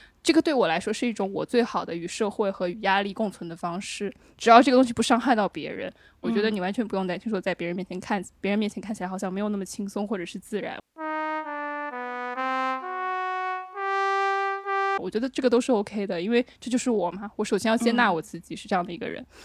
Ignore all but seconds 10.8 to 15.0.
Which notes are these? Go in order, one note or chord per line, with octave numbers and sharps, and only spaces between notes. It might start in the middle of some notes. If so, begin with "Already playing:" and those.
D#4
D4
B3
C4
F#4
G4
G4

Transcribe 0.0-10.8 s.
这个对我来说是一种我最好的与社会和与压力共存的方式。只要这个东西不伤害到别人，我觉得你完全不用担心说在别人面前看别人面前看起来好像没有那么轻松或者是自然。